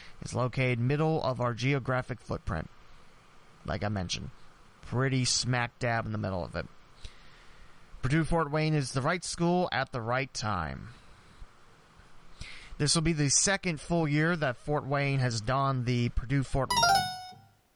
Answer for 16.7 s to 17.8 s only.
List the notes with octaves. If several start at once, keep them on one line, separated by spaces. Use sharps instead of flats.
B5
A#5
F5
G5
F#5